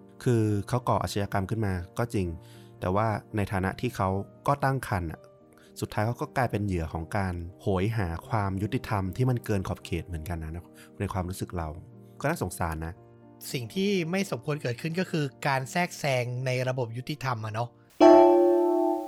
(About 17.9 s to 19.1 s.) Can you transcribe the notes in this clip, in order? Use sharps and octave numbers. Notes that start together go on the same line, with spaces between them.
D#4 F4 C#5 E5 G5 A5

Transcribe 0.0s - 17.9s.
คือเขาก่ออาชญากรรมขึ้นมาก็จริงแต่ว่าในฐานะที่เขาก็ตั้งครรภ์อะสุดท้ายเขาก็กลายเป็นเหยื่อของการโหยหาความยุติธรรมที่มันเกินขอบเขตเหมือนกันนะในความรู้สึกเราก็น่าสงสารนะสิ่งที่ไม่สมควรเกิดขึ้นก็คือการแทรกแซงในระบบยุติธรรมอะเนาะ